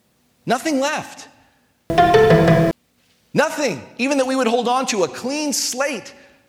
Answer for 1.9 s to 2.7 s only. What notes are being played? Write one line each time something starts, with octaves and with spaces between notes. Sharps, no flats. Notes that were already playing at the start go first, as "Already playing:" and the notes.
Already playing: E3
F4
A4
E3
E3